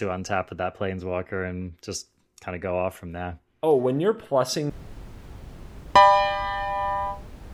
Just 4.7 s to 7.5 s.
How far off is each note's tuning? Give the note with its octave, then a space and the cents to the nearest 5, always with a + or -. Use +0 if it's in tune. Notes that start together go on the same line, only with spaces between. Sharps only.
D5 +30 G5 +30 B5 +0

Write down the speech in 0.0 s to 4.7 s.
to untap with that planeswalker and just kind of go off from there. Oh, when you're plussing